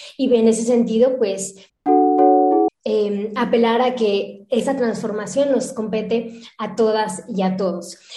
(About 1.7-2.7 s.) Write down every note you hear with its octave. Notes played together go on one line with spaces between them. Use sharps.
D4 F#4 A4 F#5
D4 F#4 A4 C#5 F#5
E4 G#4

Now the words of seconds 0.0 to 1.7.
y en ese sentido, pues,